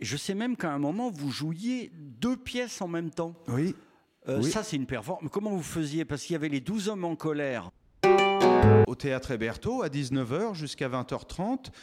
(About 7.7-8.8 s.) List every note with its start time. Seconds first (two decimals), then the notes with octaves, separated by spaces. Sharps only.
8.03 G3 F#4
8.18 D5 D6
8.40 B2 F#3 G#3 F#4
8.62 G#2 A4